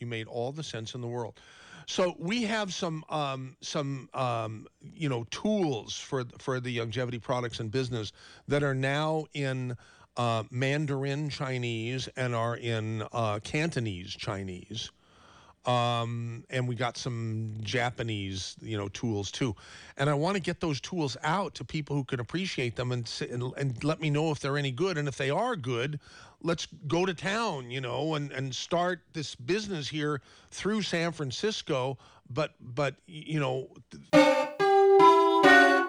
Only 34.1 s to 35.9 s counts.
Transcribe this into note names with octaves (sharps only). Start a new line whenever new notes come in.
C4 D4
G4
E4
C#4 F4 F#4